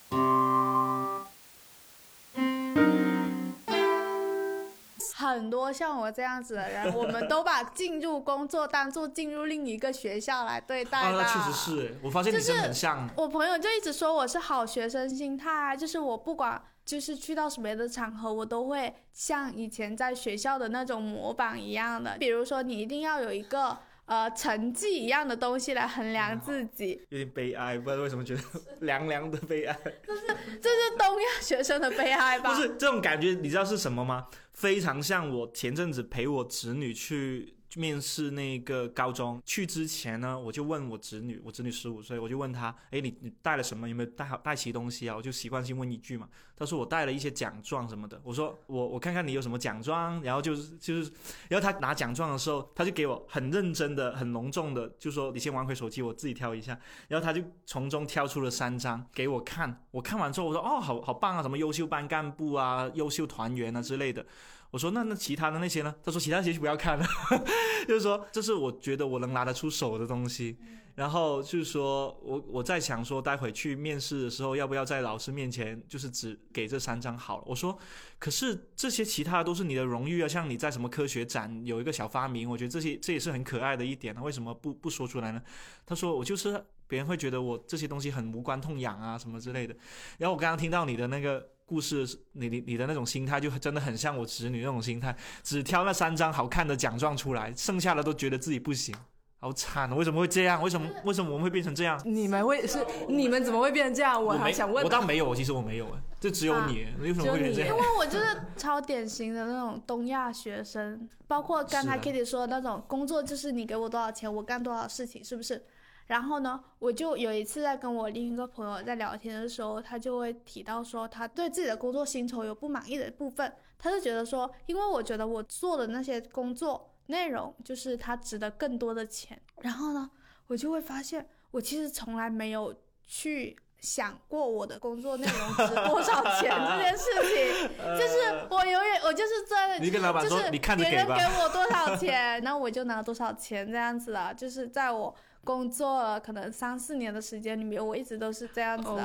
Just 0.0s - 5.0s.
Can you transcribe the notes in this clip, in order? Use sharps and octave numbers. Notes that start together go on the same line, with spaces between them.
C3 G3 G4 C6
C4
F#3 C4 D4 D#4 A#4
A3 E4 G4 A4